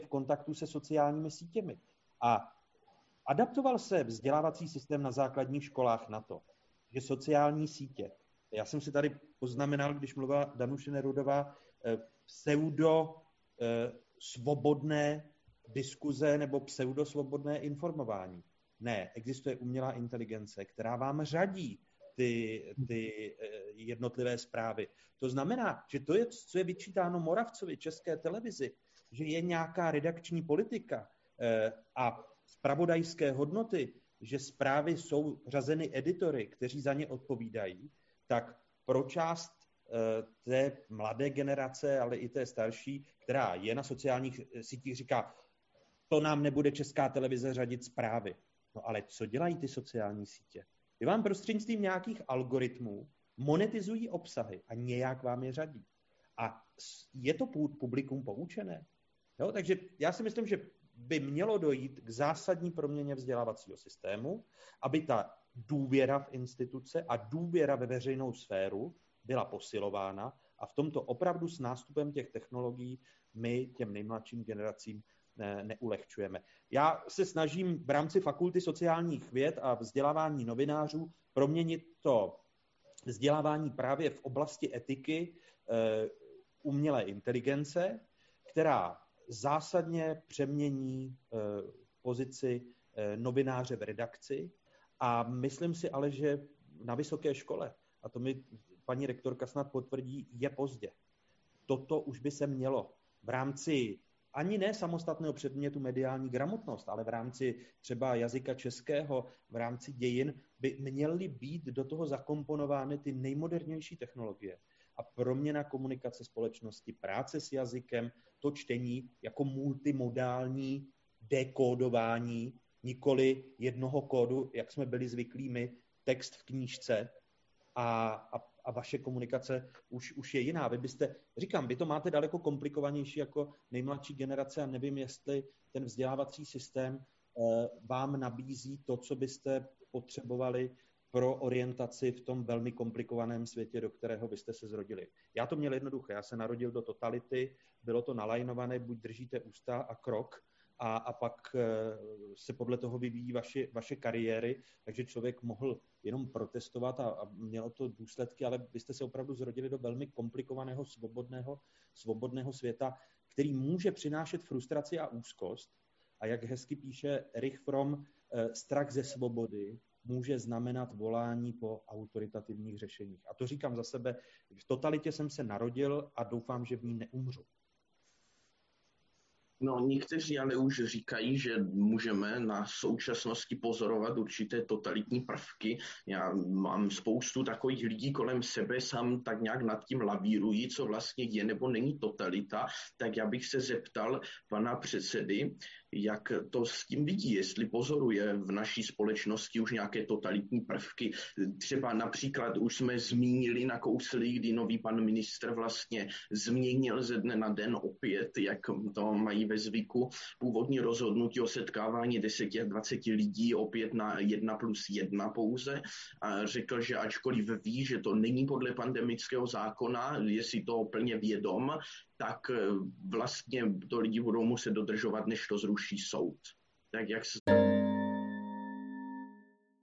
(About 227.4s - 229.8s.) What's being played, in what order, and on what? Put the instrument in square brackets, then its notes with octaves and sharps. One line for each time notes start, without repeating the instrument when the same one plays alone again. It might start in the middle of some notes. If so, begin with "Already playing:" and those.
[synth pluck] G2 A#4 [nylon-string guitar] G#3 [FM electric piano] C4 A#5 A6 [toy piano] D5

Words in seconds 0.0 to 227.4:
v kontaktu se sociálními sítěmi. A adaptoval se vzdělávací systém na základních školách na to, že sociální sítě, já jsem si tady poznamenal, když mluvila Danuše Nerudová, eh, pseudo svobodné diskuze nebo pseudosvobodné informování. Ne, existuje umělá inteligence, která vám řadí ty, ty eh, jednotlivé zprávy. To znamená, že to je, co je vyčítáno Moravcovi, České televizi, že je nějaká redakční politika eh, a spravodajské hodnoty, že zprávy jsou řazeny editory, kteří za ně odpovídají, tak pro část Eh, té mladé generace, ale i té starší, která je na sociálních eh, sítích, říká, to nám nebude česká televize řadit zprávy. No ale co dělají ty sociální sítě? Ty vám prostřednictvím nějakých algoritmů monetizují obsahy a nějak vám je řadí. A je to publikum poučené? Jo, takže já si myslím, že by mělo dojít k zásadní proměně vzdělávacího systému, aby ta důvěra v instituce a důvěra ve veřejnou sféru byla posilována a v tomto opravdu s nástupem těch technologií my těm nejmladším generacím ne, neulehčujeme. Já se snažím v rámci fakulty sociálních věd a vzdělávání novinářů proměnit to vzdělávání právě v oblasti etiky e, umělé inteligence, která zásadně přemění e, pozici e, novináře v redakci a myslím si ale, že na vysoké škole, a to mi paní rektorka snad potvrdí, je pozdě. Toto už by se mělo v rámci ani ne samostatného předmětu mediální gramotnost, ale v rámci třeba jazyka českého, v rámci dějin by měly být do toho zakomponovány ty nejmodernější technologie. A proměna komunikace společnosti, práce s jazykem, to čtení jako multimodální dekódování, nikoli jednoho kódu, jak jsme byli zvyklí my, text v knížce a, a a vaše komunikace už, už je jiná. Vy byste, říkám, vy to máte daleko komplikovanější jako nejmladší generace a nevím, jestli ten vzdělávací systém eh, vám nabízí to, co byste potřebovali pro orientaci v tom velmi komplikovaném světě, do kterého byste se zrodili. Já to měl jednoduché. Já se narodil do totality, bylo to nalajnované, buď držíte ústa a krok, a, a pak eh, se podle toho vyvíjí vaše, vaše kariéry, takže člověk mohl jenom protestovat a, a mělo to důsledky, ale vy jste se opravdu zrodili do velmi komplikovaného, svobodného, svobodného světa, který může přinášet frustraci a úzkost. A jak hezky píše Erich Fromm, eh, strach ze svobody může znamenat volání po autoritativních řešeních. A to říkám za sebe, v totalitě jsem se narodil a doufám, že v ní neumřu. No, někteří ale už říkají, že můžeme na současnosti pozorovat určité totalitní prvky. Já mám spoustu takových lidí kolem sebe, sám tak nějak nad tím lavírují, co vlastně je nebo není totalita, tak já bych se zeptal pana předsedy, jak to s tím vidí, jestli pozoruje v naší společnosti už nějaké totalitní prvky. Třeba například už jsme zmínili na kousli, kdy nový pan ministr vlastně změnil ze dne na den opět, jak to mají ve zvyku, původní rozhodnutí o setkávání 10 a 20 lidí opět na 1 plus 1 pouze. A řekl, že ačkoliv ví, že to není podle pandemického zákona, je si to plně vědom, tak eh, vlastně to lidi budou muset dodržovat, než to zruší soud. Tak jak se